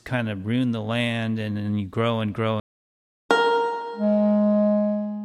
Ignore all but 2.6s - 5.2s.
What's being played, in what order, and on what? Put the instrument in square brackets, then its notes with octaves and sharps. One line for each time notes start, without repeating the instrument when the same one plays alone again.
[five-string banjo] A#4
[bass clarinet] G#3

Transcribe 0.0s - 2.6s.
kind of ruin the land and then you grow and grow